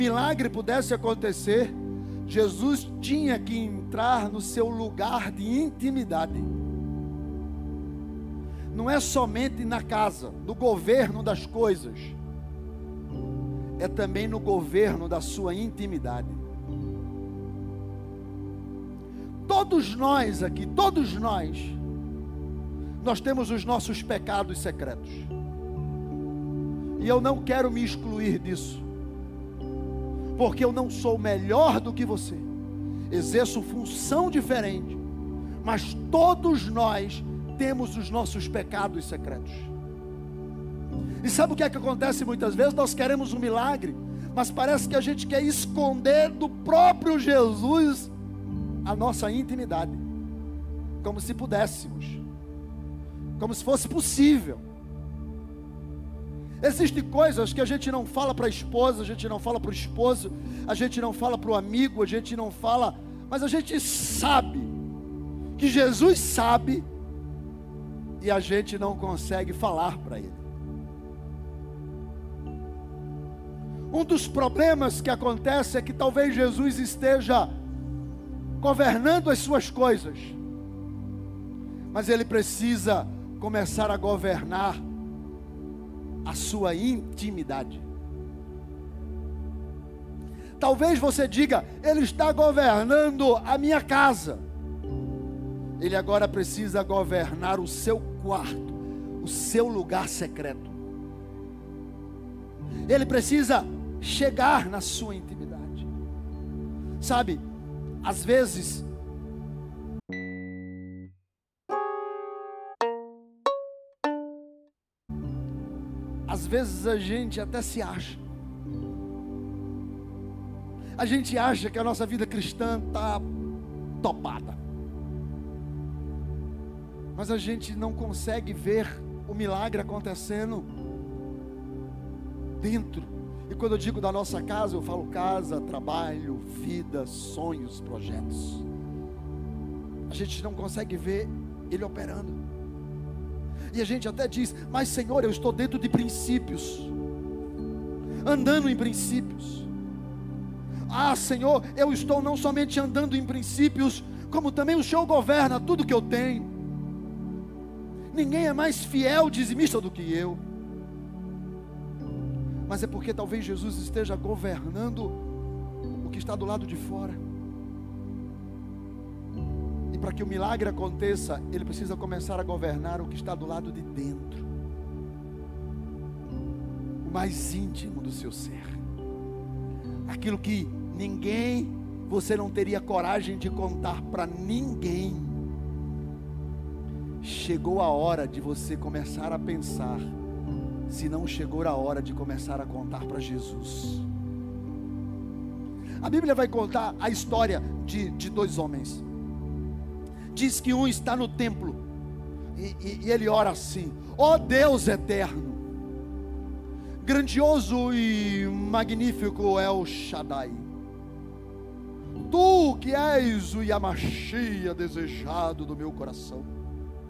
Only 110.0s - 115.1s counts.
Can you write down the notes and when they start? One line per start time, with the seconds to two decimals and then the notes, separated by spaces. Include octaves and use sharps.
110.09 F#2 B6
111.69 G4 G#4 C#5
112.81 A#3
113.46 C#5
114.04 D4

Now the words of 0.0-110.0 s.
milagre pudesse acontecer, Jesus tinha que entrar no seu lugar de intimidade. Não é somente na casa, no governo das coisas é também no governo da sua intimidade. Todos nós aqui, todos nós, nós temos os nossos pecados secretos. E eu não quero me excluir disso, porque eu não sou melhor do que você, exerço função diferente, mas todos nós temos os nossos pecados secretos. E sabe o que é que acontece muitas vezes? Nós queremos um milagre, mas parece que a gente quer esconder do próprio Jesus a nossa intimidade, como se pudéssemos, como se fosse possível. Existem coisas que a gente não fala para a esposa, a gente não fala para o esposo, a gente não fala para o amigo, a gente não fala, mas a gente sabe que Jesus sabe e a gente não consegue falar para Ele. Um dos problemas que acontece é que talvez Jesus esteja governando as suas coisas, mas ele precisa começar a governar a sua intimidade. Talvez você diga, ele está governando a minha casa. Ele agora precisa governar o seu quarto, o seu lugar secreto. Ele precisa chegar na sua intimidade. Sabe, às vezes,